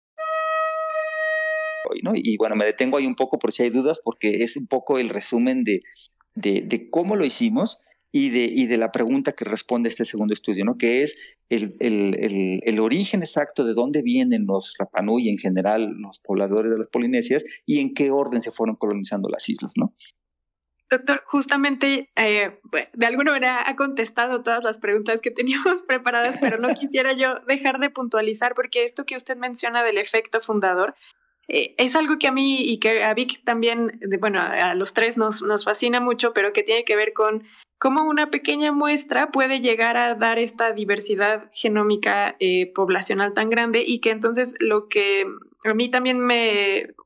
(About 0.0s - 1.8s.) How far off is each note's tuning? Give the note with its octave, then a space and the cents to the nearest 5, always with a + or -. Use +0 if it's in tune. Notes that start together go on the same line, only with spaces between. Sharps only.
D#5 +40
D#5 +20